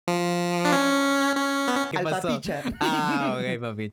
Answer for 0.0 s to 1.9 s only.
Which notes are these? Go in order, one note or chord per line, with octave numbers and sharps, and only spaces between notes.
F3
D4
C#4
C#4
B3
C#4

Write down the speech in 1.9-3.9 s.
¿Qué al pasó? papicha. Ah, ok.